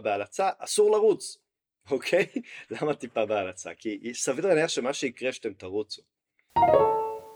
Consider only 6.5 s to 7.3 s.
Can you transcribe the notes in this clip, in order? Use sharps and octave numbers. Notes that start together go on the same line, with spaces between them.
A#5
F5
D#5
C#5
A4